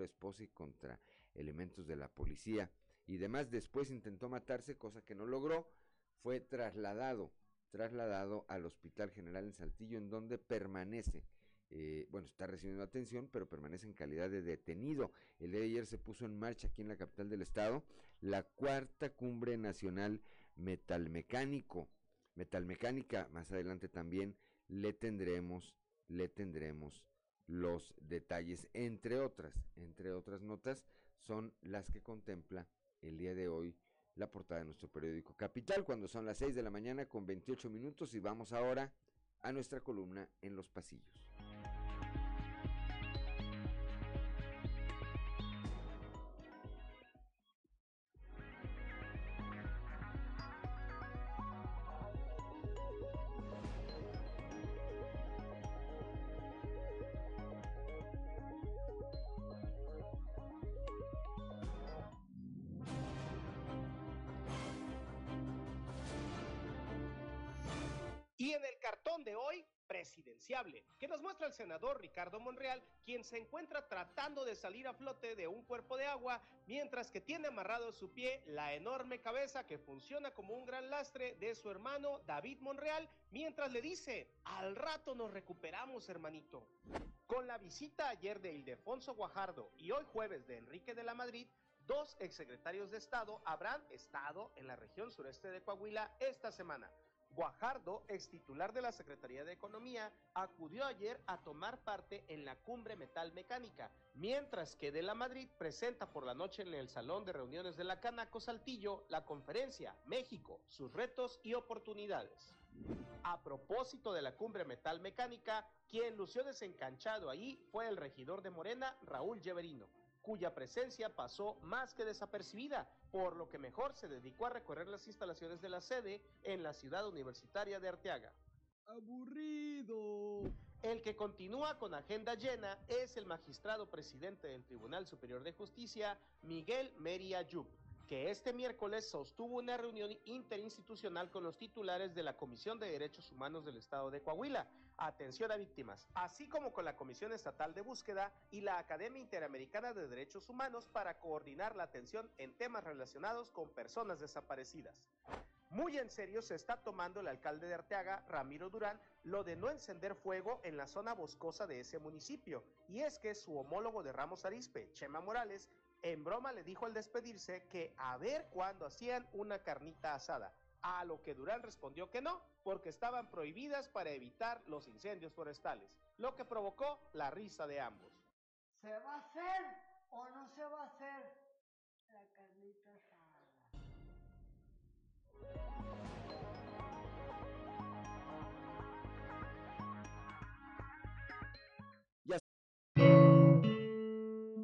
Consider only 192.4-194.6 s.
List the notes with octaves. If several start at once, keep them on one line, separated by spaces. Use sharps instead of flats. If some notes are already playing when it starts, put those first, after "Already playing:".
C#3 E3 B4 C#5
A3